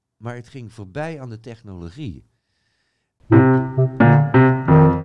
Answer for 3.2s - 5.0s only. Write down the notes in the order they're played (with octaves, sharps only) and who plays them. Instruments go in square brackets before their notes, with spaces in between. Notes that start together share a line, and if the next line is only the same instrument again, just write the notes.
[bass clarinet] A2 [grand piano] C3
[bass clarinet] C3
[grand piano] A#2 [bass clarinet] D3
[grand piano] C3
[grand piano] F2 [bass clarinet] D#3